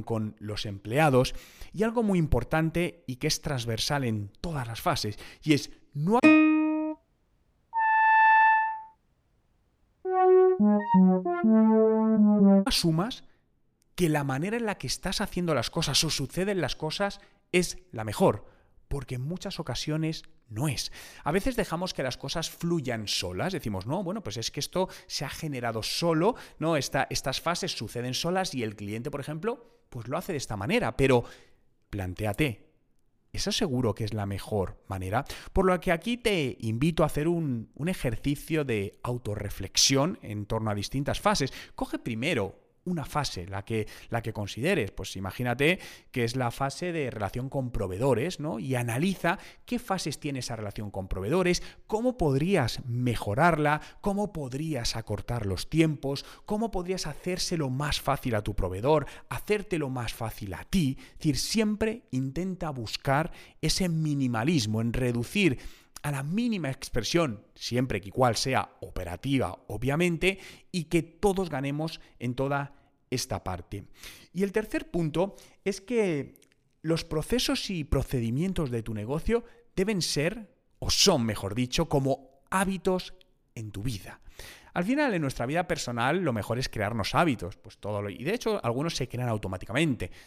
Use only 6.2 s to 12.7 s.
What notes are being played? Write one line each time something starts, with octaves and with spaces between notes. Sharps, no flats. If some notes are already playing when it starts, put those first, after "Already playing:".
D#4
A5
F#4
G#3
A#5
F#3
F4
A3
G#3
G3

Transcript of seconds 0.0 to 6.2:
con los empleados. Y algo muy importante y que es transversal en todas las fases, y es no